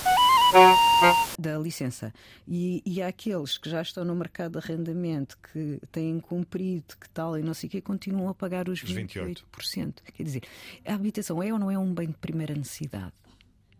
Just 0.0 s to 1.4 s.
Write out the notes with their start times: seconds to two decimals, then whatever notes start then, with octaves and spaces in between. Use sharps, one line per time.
0.06 F#5
0.17 B5
0.29 C6
0.37 A#5
0.41 B5
0.53 F#3 A#5
1.02 F3